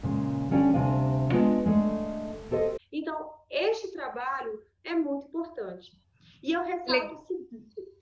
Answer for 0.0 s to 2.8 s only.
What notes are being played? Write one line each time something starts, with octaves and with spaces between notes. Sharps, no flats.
A#2 C#3 G#3
D3 G3 C#4 D4 D5 G5
D2 C3 G3 D4 F5 G#5
G#3 B3 D4 F4
G#3 A3 D4
G4 A4 C5 C#5 D#5